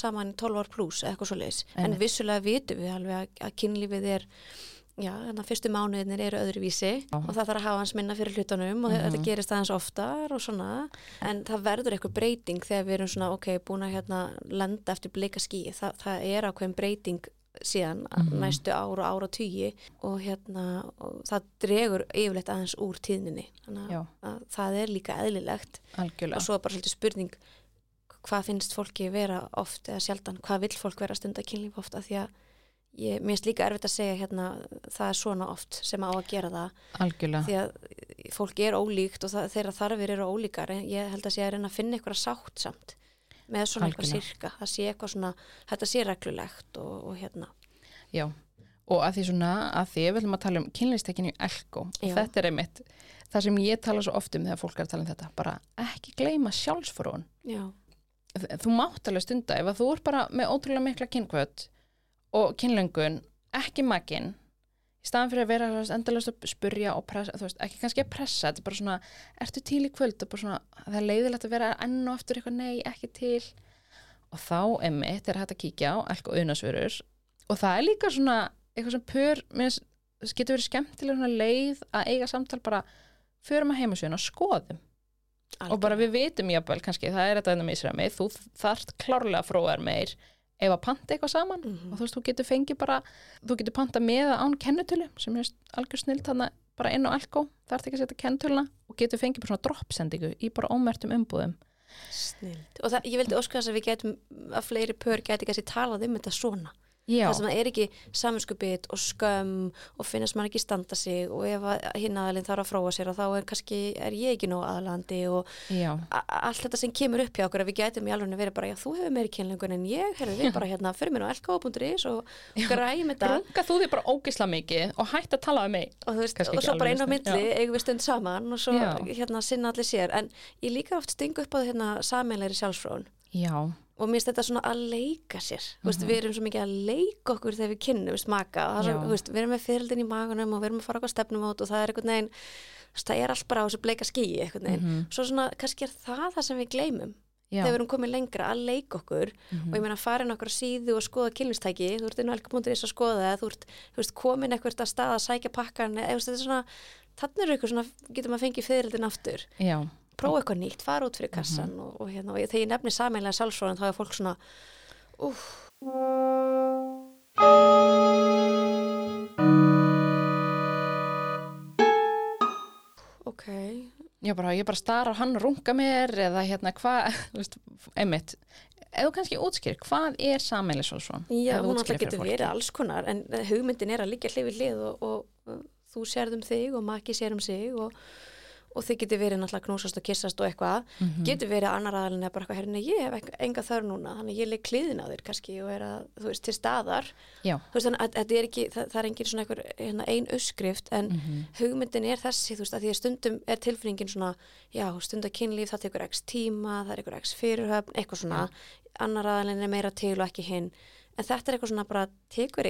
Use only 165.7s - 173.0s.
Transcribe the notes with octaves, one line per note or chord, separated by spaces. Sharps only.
C4
A3 G#4 D5 G#5 D#6
D3 F#3 D#4 B4 D5 D#5
A4 G#5
D#6